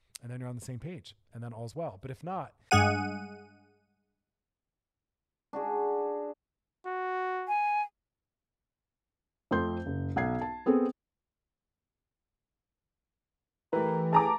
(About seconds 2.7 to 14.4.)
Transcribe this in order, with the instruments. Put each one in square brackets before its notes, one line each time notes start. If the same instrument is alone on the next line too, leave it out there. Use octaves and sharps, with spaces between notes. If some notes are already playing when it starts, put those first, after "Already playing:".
[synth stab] G2 G#3 G#4 F#5 D#7
[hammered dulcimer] D4 F#4 G#4
[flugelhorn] F#4
[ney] G#5
[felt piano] F2 A3 C4 C6 G6
F#1
B1 F#5 G#6 C7
A5
B3 C4 G#4 A4
[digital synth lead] E3 [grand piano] A3 G4 B4 [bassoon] A#4
[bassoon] G#4 [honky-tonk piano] A5 A#5 D6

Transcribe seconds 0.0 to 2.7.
and then you're on the same page and then all's well. But if not,